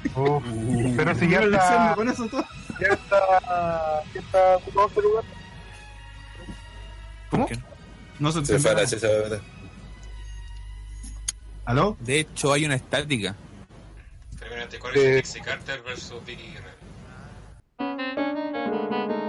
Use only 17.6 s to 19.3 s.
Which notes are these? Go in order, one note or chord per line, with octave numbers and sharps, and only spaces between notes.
B3 C#4
C4
C#4 D4
D#4
A#3 C#4
G#3
A3 B3
G#3 B3
A3 D#4